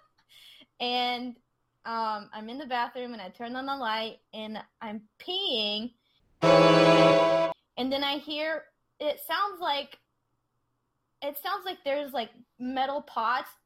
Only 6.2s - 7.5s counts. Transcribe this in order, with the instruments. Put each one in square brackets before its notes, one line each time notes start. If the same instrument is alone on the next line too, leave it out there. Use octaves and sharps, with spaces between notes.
[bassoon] G#2 [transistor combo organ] E3 [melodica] E4 [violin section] G4 B4 C#5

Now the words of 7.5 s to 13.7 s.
and then I hear it sounds like it sounds like there's like metal pots